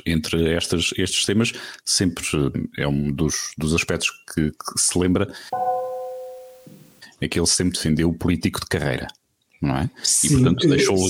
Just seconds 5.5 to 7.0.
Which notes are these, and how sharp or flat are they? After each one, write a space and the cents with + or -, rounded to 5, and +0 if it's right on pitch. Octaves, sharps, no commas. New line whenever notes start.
C5 -35 F#5 +0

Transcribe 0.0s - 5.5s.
Entre estas, estes temas, sempre eh, é um dos, dos aspectos que, que se lembra,